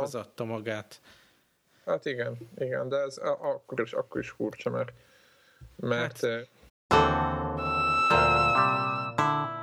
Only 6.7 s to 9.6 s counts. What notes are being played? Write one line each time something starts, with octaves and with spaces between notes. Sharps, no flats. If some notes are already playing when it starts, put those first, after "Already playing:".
D#2 D3 E3 C4 F#4 A4
E6
D2 A#2 F3 F4
C3 G3
D3 E4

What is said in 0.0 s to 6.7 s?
az adta magát. Hát igen, igen, de ez akkor is, akkor is furcsa, mert, mert hát,